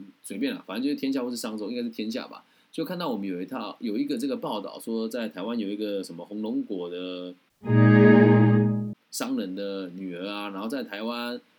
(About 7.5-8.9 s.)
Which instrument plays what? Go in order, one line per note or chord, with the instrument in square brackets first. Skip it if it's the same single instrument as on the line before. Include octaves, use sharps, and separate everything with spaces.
[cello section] A#2 G#3 D#4 G#4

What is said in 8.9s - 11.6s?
商人的女儿啊，然后在台湾，